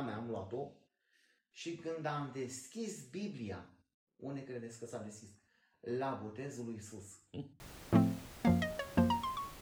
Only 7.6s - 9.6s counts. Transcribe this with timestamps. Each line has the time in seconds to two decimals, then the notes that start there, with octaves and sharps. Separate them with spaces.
7.93 A2 F3 A3 C4
8.45 F#2 F3 A#3 F5
8.62 D#5
8.79 C#5
8.97 F#2 F3 A#3 C5
9.10 A#5
9.23 C6
9.37 C#6